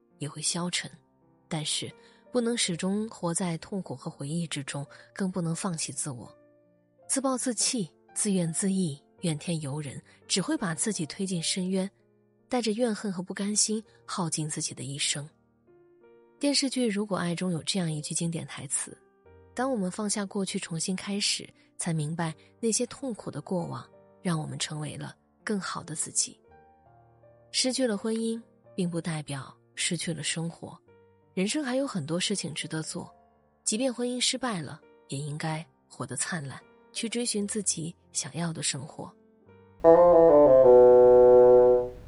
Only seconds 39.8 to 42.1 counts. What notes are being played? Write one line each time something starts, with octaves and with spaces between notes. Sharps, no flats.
E3
F3
E3
D3
C3
B2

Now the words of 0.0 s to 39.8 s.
也会消沉，但是不能始终活在痛苦和回忆之中，更不能放弃自我，自暴自弃。自怨自艾、怨天尤人，只会把自己推进深渊，带着怨恨和不甘心，耗尽自己的一生。电视剧《如果爱》中有这样一句经典台词：“当我们放下过去，重新开始，才明白那些痛苦的过往，让我们成为了更好的自己。”失去了婚姻，并不代表失去了生活，人生还有很多事情值得做，即便婚姻失败了，也应该活得灿烂。去追寻自己想要的生活。